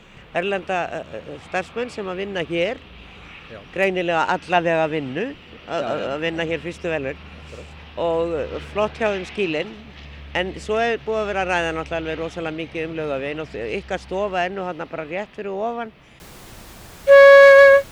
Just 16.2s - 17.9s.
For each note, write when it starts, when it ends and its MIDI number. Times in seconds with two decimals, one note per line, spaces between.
17.08 17.75 73